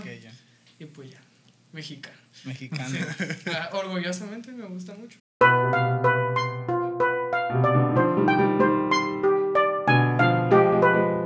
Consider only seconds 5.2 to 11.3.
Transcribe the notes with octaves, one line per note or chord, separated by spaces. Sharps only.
B2 B4
C3
B2 F5
C3
B4
C6
F4
B4
F5
B2
C3
D5
B2 D3
D#3
D3 F3 C5
D#3 G3
G5
D#3 G3
D#3 G3 C5
C6
G4
D5
B2 D3 G#5
D3 F3 F5
F3 G#3 G4
F3 G#3
B4
F3 G#3